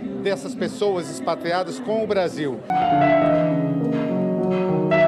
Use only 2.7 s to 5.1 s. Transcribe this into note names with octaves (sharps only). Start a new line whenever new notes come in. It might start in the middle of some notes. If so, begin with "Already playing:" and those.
Already playing: D3 F3 F#5
F5
D3
E5
E3 D#5
C#3
A#3
F#3
F#3
D#3
E5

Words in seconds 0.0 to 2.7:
dessas pessoas expatriadas com o Brasil.